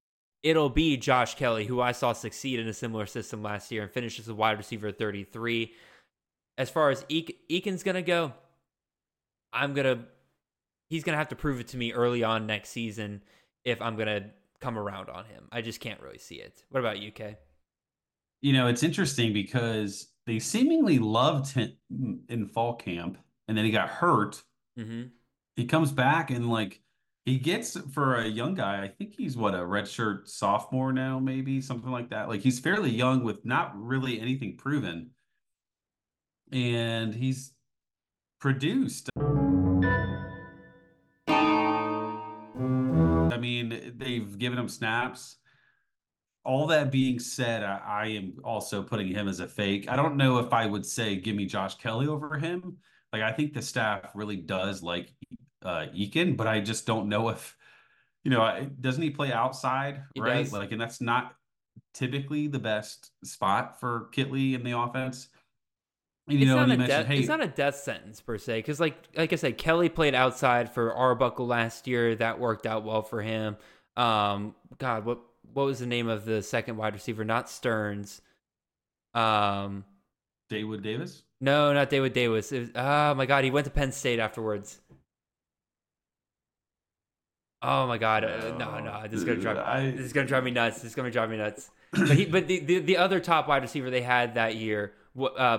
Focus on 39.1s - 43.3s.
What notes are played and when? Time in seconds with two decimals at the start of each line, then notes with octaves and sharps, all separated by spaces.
39.16 C2 D3
39.36 C#4
39.48 F#2
39.63 A1 F#2
39.82 C2 E4 B4 A6
41.28 A2 D#4 G5 A5
42.57 C3
42.91 E2 E3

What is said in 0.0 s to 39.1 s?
it'll be Josh Kelly, who I saw succeed in a similar system last year and finish as a wide receiver at 33. As far as Eak- Eakin's going to go, I'm going to, he's going to have to prove it to me early on next season if I'm going to come around on him. I just can't really see it. What about you, Kay? You know, it's interesting because they seemingly loved him in fall camp, and then he got hurt. Mm-hmm. He comes back and like he gets for a young guy, I think he's what a redshirt sophomore now, maybe something like that. Like he's fairly young with not really anything proven. And he's produced.